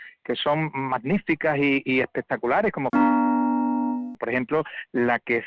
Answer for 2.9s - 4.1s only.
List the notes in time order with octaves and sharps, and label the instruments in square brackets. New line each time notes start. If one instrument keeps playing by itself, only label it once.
[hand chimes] B3 D4 A#5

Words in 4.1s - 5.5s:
por ejemplo la que